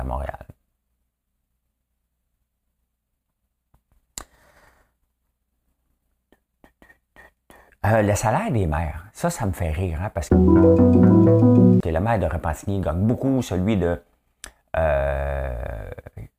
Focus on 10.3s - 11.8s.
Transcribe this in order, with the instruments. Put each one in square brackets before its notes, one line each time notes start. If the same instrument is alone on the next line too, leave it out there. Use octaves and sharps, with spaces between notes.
[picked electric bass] E2 [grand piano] F#3
[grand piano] E4
[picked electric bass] F#2
[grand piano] B4
[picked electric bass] F#2 [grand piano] B3
[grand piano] F#3
[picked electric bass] G#2
[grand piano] E4
[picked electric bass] A2 [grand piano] B4
[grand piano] B3
F#3